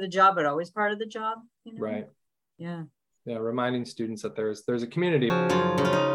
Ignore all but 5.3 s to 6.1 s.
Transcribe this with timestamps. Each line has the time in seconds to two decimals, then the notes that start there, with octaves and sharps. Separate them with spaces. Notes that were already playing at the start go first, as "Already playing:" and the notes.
Already playing: C#3 F3 D#4 F#4 G#4
5.49 F#2 F4
5.78 C#3
5.85 F4
5.93 D#4